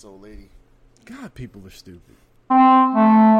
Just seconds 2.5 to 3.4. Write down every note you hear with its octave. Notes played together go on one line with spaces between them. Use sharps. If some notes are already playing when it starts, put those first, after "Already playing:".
Already playing: C4
A3